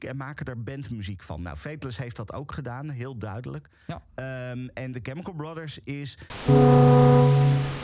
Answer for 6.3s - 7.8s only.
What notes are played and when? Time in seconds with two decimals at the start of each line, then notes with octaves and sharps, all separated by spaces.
6.48 C#3 B3